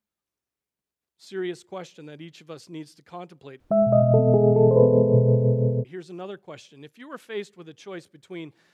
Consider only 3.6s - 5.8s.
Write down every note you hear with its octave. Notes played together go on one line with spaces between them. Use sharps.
G#3 E5
B2
D#5
B2
B3 A4
G#3 G#4
B2
A4
B2 C5
B4
B3
G#3
B2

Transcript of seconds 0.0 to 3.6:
Serious question that each of us needs to contemplate.